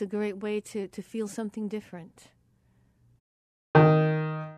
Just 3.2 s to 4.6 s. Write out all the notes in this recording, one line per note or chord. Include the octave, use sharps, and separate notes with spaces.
D#3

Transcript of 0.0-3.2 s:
a great way to, to feel something different.